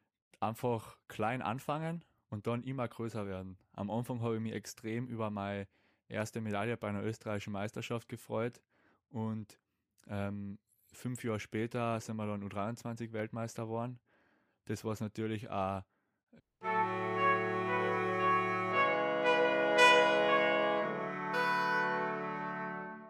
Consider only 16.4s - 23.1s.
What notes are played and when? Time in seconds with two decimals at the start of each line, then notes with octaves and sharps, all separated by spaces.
16.63 A2 F#3 A3 A4
17.15 C#5
17.68 B4
18.19 C#5
18.71 C#3 E3 G#3 C#5
19.24 B4
19.76 B4
20.29 C#5
20.80 D3 F#3 A3
21.32 B4